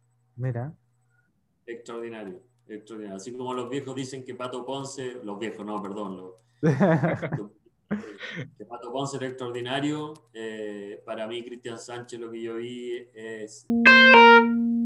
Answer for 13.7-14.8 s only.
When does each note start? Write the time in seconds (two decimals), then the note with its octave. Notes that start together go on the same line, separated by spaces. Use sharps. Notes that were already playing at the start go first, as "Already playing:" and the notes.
Already playing: A#3
13.87 C5
14.14 A#4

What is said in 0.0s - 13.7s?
Mira. Extraordinario, extraordinario. Así como los viejos dicen que Pato Ponce, los viejos no, perdón, que Pato Ponce era extraordinario, eh, para mí Cristian Sánchez lo que yo vi es,